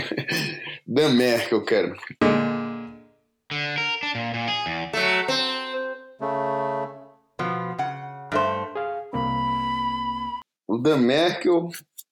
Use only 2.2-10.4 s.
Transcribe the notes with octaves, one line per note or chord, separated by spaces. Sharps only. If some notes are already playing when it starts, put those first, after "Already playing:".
A#2 D3 G#3
D3
A#4
D4
A#2
A#2
G#4
E2
F#3 A3
C4
C#3 A3
B2 F3 B3
C#3 F#5
G2 A3 C5
G#4 F5
C2 A#3 C4 B5